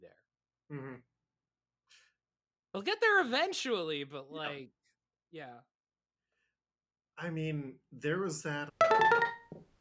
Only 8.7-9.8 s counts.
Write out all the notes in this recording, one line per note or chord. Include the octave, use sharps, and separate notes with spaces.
E5
A4
A5
A#4
A#5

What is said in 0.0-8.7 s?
there. hmm He'll get there eventually, but like yeah. I mean, there was that